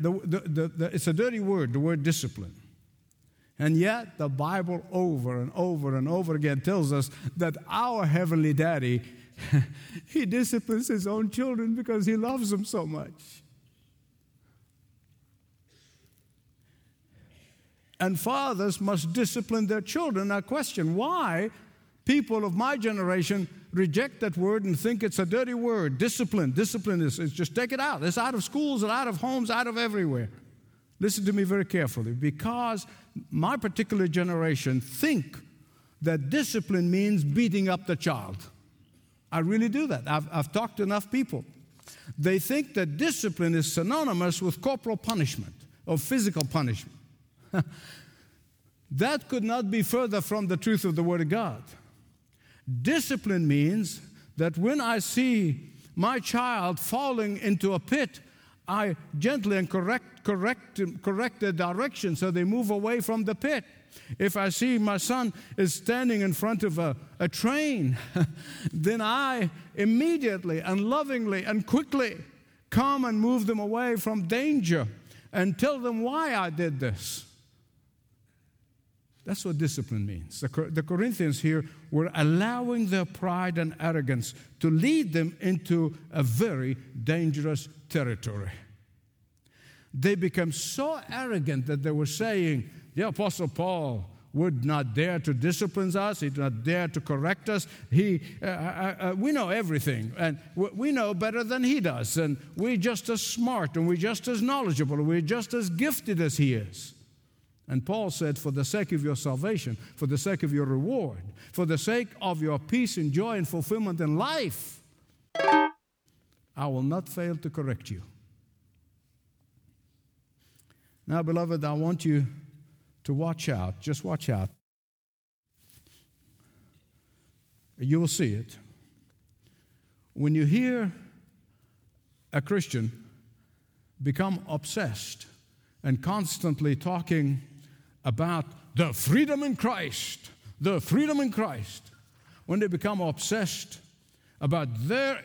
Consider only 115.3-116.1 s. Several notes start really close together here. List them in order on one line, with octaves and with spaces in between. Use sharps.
E5 C#5 G4 A5 D#4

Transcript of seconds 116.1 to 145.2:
I will not fail to correct you. Now, beloved, I want you to watch out. Just watch out. You will see it. When you hear a Christian become obsessed and constantly talking about the freedom in Christ, the freedom in Christ, when they become obsessed about their